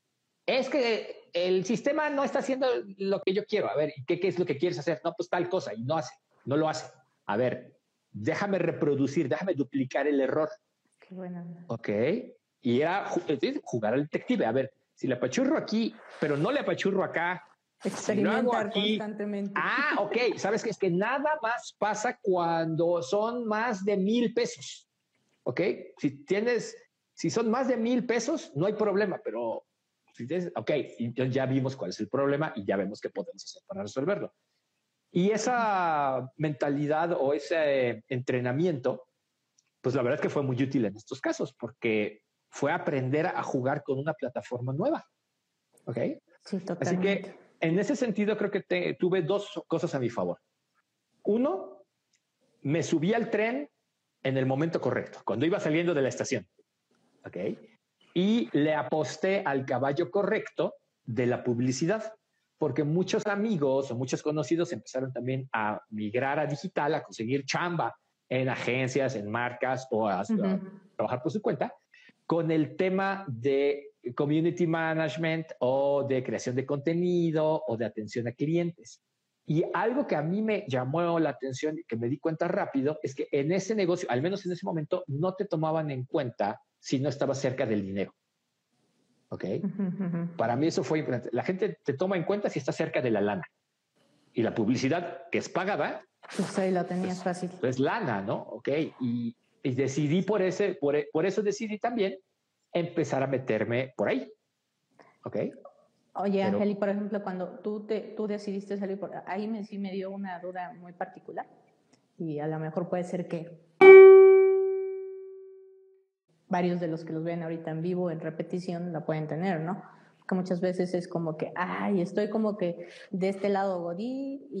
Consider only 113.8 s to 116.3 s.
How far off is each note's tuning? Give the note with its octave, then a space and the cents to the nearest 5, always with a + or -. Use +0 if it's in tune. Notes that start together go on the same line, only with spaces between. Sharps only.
G4 -40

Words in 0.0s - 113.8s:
Es que el sistema no está haciendo lo que yo quiero. A ver, ¿qué, qué es lo que quieres hacer? No, pues tal cosa, y no hace, no lo hace. A ver, déjame reproducir, déjame duplicar el error Ok. Y era jugar al detective. A ver, si le apachurro aquí, pero no le apachurro acá. Experimentar constantemente. Ah, ok. Sabes que es que nada más pasa cuando son más de mil pesos. Ok. Si tienes, si son más de mil pesos, no hay problema, pero si tienes, ok, ya vimos cuál es el problema y ya vemos qué podemos hacer para resolverlo. Y esa mentalidad o ese entrenamiento pues la verdad es que fue muy útil en estos casos porque fue aprender a jugar con una plataforma nueva. ¿Ok? Sí, totalmente. Así que en ese sentido creo que tuve dos cosas a mi favor. Uno, me subí al tren en el momento correcto, cuando iba saliendo de la estación. ¿Ok? Y le aposté al caballo correcto de la publicidad, porque muchos amigos o muchos conocidos empezaron también a migrar a digital, a conseguir chamba en agencias, en marcas o a, trabajar por su cuenta, con el tema de community management o de creación de contenido o de atención a clientes. Y algo que a mí me llamó la atención y que me di cuenta rápido es que en ese negocio, al menos en ese momento, no te tomaban en cuenta si no estabas cerca del dinero. ¿Ok? Para mí eso fue importante. La gente te toma en cuenta si está cerca de la lana. Y la publicidad que es pagada pues ahí lo tenías pues, fácil. Pues lana, ¿no? Ok. Y, y decidí por, ese, por, por, eso decidí también empezar a meterme por ahí. Ok. Oye, Ángel, y por ejemplo, cuando tú, te, tú decidiste salir por ahí, me, sí me dio una duda muy particular. Y a lo mejor puede ser que